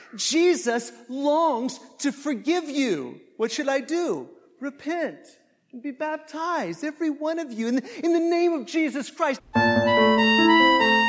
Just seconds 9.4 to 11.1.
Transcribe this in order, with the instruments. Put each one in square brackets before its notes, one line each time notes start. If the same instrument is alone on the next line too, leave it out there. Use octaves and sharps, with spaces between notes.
[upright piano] A#2 [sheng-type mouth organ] A5
[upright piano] A#2
[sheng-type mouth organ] B5
[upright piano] A3
[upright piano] A3 [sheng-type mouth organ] A#5
[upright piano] E4
[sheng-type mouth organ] B5
[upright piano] C4
[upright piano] A3 [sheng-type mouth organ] A#5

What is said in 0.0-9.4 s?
Jesus longs to forgive you. What should I do? Repent and be baptized, every one of you, in the, in the name of Jesus Christ,